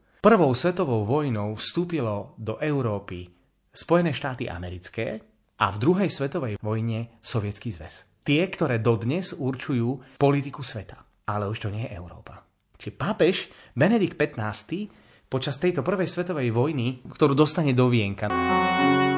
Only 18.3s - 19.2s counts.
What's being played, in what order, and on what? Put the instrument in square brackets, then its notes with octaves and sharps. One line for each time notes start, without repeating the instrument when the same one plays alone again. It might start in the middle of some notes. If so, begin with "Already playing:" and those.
Already playing: [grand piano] F2 [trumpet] F#4
[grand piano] F#3
C#3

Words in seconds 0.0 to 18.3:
Prvou svetovou vojnou vstúpilo do Európy Spojené štáty americké a v druhej svetovej vojne Sovietský zväz. Tie, ktoré dodnes určujú politiku sveta. Ale už to nie je Európa. Čiže pápež Benedikt XV počas tejto prvej svetovej vojny, ktorú dostane do vienka.